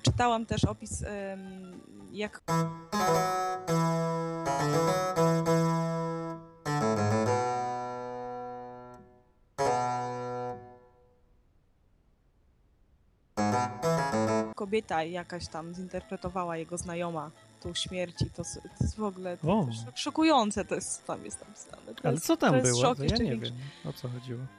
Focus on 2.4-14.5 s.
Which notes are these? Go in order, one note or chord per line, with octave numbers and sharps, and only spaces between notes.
E3
G#3
F#3
E3
F#3
E3
C#3
D3
E3
F#3
E3
E3
D3
A2
G#2
A2
B2
C#3
B2
G#2
B2
E3
C#3
A2
A2